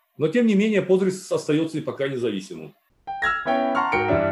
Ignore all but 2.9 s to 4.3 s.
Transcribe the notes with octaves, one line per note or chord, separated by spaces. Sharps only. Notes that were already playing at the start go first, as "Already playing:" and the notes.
G5
E6 F6 G#6 A#6
B3 C#4 E4 C#5 G5
F#5 A5 A#5 C6 C#6 F6
G#2 F#4 A#4 G5 C#7 D7
G2 E3 G3 D4 E5